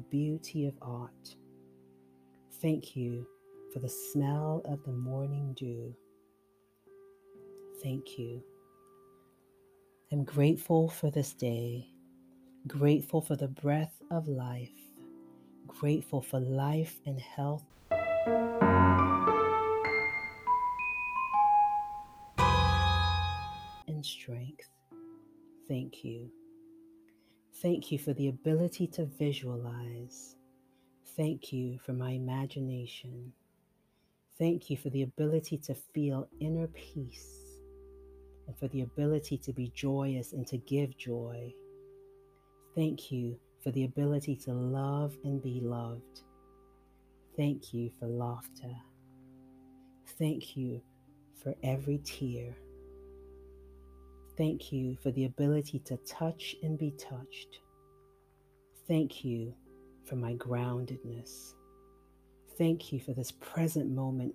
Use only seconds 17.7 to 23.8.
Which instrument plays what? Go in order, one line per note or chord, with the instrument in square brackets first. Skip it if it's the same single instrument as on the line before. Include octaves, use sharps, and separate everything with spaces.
[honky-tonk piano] E5
A#3
F#2
D6
A4
C7
[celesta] B5
D#7
C6
G#5
[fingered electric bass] C2 F2 [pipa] G4 B4 C5 [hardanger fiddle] G#5 D#6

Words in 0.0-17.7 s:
beauty of art. Thank you for the smell of the morning dew. Thank you. I'm grateful for this day, grateful for the breath of life, grateful for life and health